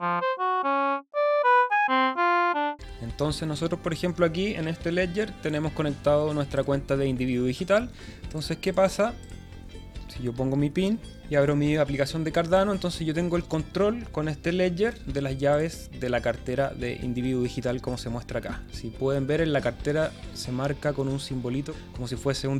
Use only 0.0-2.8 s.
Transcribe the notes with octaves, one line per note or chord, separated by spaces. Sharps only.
F3
C5
F#4
C#4
D5
B4
G#5
C4
F4
D4